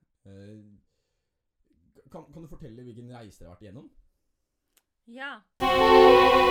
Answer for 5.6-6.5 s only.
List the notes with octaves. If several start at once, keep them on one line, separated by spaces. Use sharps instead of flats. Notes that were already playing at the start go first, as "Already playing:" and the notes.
Already playing: C4 F#4
A4
B4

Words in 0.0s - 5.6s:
Eh, kan, kan du fortelle hvilken reise dere har vært igjennom? Ja,